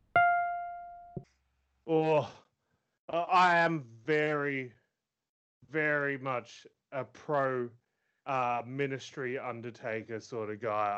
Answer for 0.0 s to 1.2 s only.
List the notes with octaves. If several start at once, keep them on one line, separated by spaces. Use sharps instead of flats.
F5